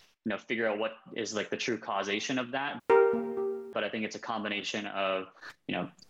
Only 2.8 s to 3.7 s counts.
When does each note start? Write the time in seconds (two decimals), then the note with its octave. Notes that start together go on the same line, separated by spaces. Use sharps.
2.90 G4 A#4
3.13 A#3
3.37 G4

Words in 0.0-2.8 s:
know, figure out what is like the true causation of that.